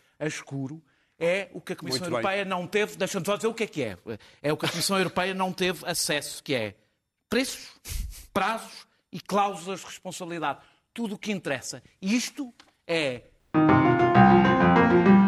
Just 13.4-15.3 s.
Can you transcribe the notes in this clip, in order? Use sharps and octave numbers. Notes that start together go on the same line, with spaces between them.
D#3
C3
F4
F4
C2
F3
C4
F2
A#3
F3
G3